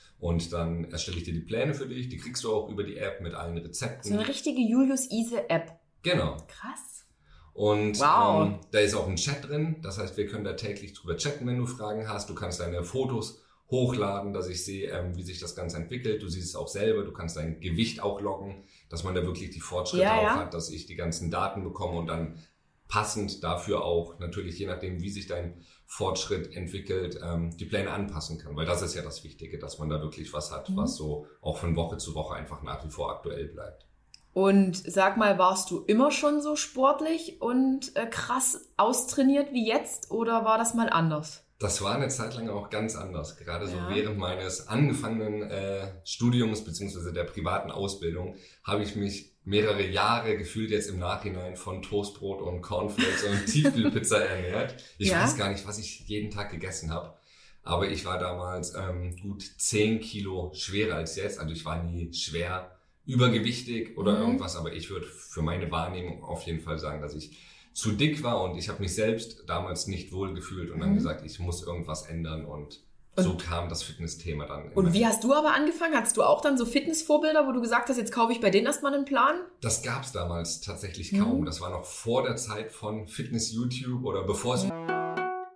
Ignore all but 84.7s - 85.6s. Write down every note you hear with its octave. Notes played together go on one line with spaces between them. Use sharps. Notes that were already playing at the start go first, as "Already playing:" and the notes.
Already playing: E3
F#4
F#4